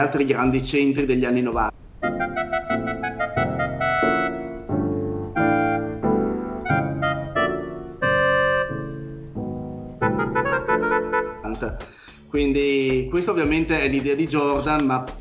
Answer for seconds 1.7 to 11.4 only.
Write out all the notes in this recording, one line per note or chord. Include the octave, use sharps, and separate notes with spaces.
D#2 D3 G3 C4 F4 D#5 F5
F5 G5
E5 F#5
E5 F#5
A#2 F3 A3 C4 E4 E5 F#5
E5 F#5
F#5 G#5
D#5 F5
F2 C3 D#3 G3 A#3 E5 F#5
D#5 F5
E5 F#5
D3 F3 A#3 C#4 E4
G2 D3 F3 A3 C#4
A2 E3 A3 D4 F5 G5
D2 D3 G3 B3 E4
F#5
F2 C#3 E3 G#3 F5 G5
D#5 F5
D3 F3 A#3 C#4 F#4 D5 E5
F#2 C#3 F#3 C5 D5
C#3 E3 A3
G#2 D#3 F#3 B3
D2 C3 E3 G3 A4 B4
G#4 A#4
A4 B4
C#5
A#4 C5
F3 A3 D4 A4 B4
A#4
A4 B4
A4 B4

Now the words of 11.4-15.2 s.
90. Quindi questa ovviamente è l'idea di Jordan, ma